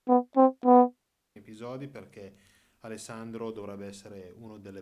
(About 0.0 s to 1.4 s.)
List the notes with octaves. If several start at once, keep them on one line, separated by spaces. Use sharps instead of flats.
B3
C4
B3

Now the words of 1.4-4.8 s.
episodi perché Alessandro dovrebbe essere una delle